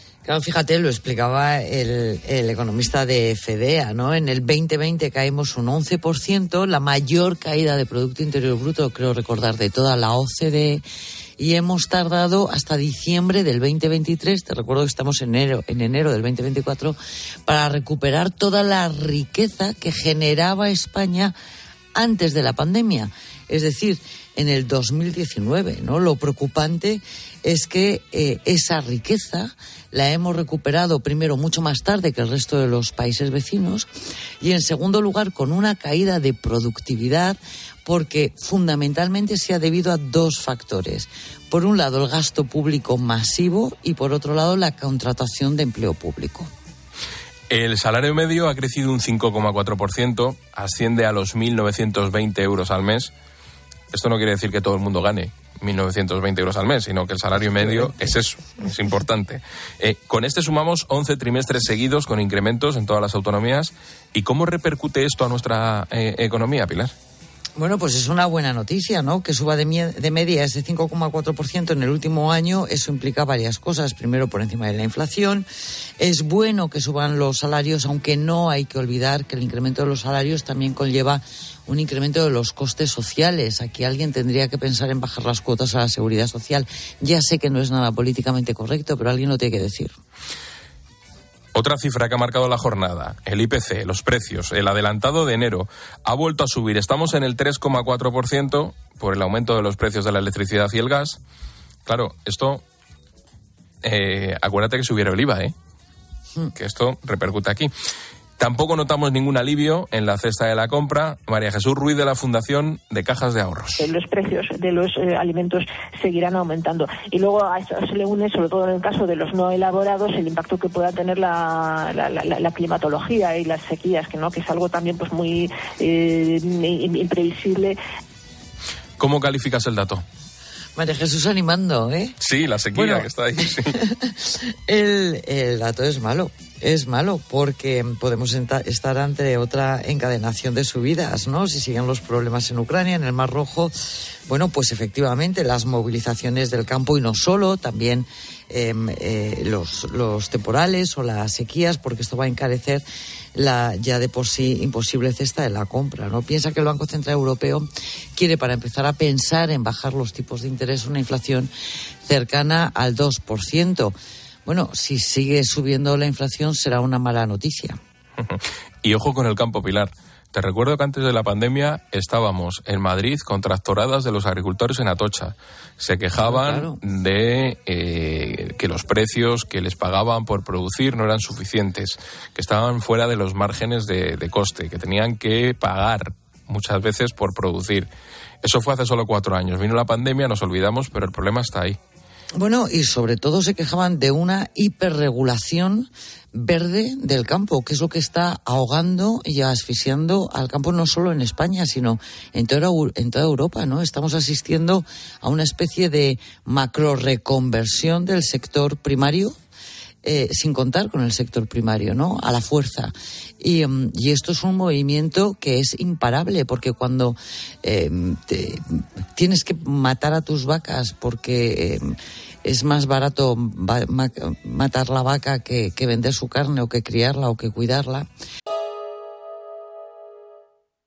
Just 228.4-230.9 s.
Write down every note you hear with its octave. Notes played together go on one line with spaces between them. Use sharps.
G#4 A#4 D5 E5 G#5 D#6